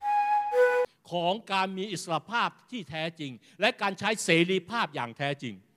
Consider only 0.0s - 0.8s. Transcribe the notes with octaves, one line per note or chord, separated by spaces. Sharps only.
G#5
B4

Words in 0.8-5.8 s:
ของการมีอิสรภาพที่แท้จริง และการใช้เสรีภาพอย่างแท้จริง